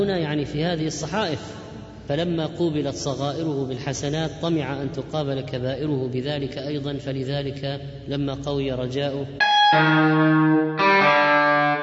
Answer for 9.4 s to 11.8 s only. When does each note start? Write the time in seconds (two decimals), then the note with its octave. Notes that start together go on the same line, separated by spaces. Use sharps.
9.41 G#5
9.73 D#3
10.79 G3
11.01 D3